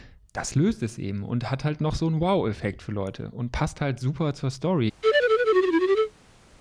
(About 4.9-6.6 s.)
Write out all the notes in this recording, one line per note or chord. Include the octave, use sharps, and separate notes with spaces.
A4
D5
B4
A4
B4
A4
F#4
G4
F#4
E4
F#4
G4
A4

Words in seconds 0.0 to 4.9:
das löst es eben und hat halt noch so einen Wow-Effekt für Leute und passt halt super zur Story.